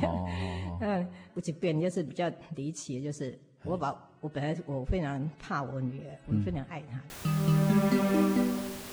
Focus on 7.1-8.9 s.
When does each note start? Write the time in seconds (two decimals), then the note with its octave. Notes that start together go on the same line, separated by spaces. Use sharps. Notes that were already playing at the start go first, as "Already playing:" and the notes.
7.25 D#3 G3
7.48 D#3
7.70 G#3
7.92 B3
8.14 D#4
8.36 B3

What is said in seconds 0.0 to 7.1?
哦，嗯，有一遍就是比较离奇的，就是我把。我本来我非常怕我女儿，我非常爱她。